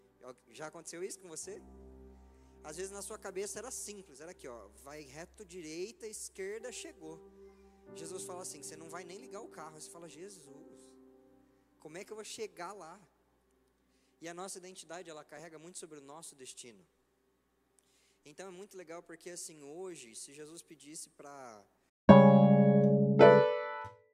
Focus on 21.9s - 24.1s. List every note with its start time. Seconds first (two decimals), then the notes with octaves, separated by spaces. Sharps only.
22.09 C#3 G3 G#3 C#5
23.19 A4 B4 D5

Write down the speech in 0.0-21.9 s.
Já aconteceu isso com você? Às vezes na sua cabeça era simples, era aqui, ó, vai reto direita, esquerda, chegou. Jesus fala assim, você não vai nem ligar o carro. Você fala, Jesus, como é que eu vou chegar lá? E a nossa identidade, ela carrega muito sobre o nosso destino. Então é muito legal porque assim, hoje, se Jesus pedisse para,